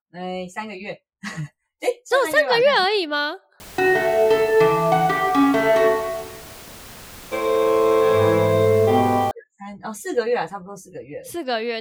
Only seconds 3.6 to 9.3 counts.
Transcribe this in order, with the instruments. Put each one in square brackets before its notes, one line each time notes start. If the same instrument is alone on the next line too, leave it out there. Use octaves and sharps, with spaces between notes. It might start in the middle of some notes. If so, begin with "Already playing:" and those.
[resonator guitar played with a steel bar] F#4
A3
A4
E3
F#5
G4
C#4
A3
F#4
[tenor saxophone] A2 [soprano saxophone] C5
[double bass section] G#2 [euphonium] E3
[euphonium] A3
[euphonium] B2 [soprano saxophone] G4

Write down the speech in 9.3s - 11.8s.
三哦四个月啊，差不多四个月。四个月？